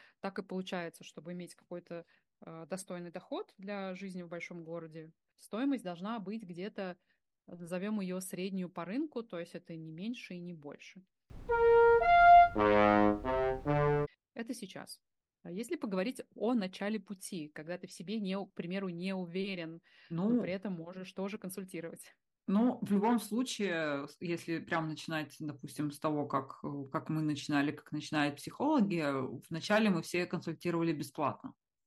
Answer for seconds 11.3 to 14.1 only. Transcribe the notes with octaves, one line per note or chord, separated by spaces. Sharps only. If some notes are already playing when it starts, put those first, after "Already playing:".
A#4
F5
G#2
C3
D3